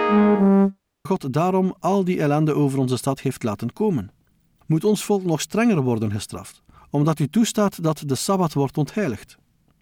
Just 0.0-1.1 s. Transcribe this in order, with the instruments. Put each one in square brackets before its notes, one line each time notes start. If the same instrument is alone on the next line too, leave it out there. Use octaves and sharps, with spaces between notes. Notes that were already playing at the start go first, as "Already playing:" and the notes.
Already playing: [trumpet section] A#3 D#4 G#4
[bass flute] G#3
G3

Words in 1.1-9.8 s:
God daarom al die ellende over onze stad heeft laten komen? Moet ons volk nog strenger worden gestraft, omdat u toestaat dat de Sabbat wordt ontheiligd?